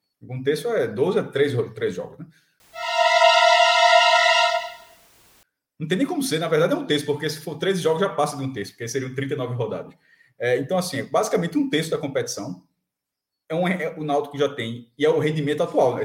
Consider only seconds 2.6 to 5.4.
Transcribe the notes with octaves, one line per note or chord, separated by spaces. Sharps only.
E5 F5 A#5 B5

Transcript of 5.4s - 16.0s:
Não tem nem como ser, na verdade é um terço, porque se for 13 jogos já passa de um terço, porque seriam 39 rodadas. É, então, assim, basicamente um terço da competição é, um, é o Náutico já tem, e é o rendimento atual, né?